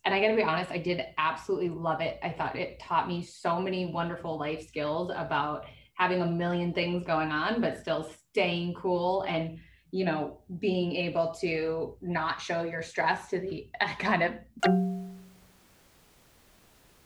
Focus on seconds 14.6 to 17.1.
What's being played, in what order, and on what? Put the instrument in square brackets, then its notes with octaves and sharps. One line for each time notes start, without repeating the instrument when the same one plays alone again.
[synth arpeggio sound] F#3 G4 F5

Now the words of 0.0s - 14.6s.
And I got to be honest, I did absolutely love it. I thought it taught me so many wonderful life skills about having a million things going on, but still staying cool and, you know, being able to not show your stress to the kind of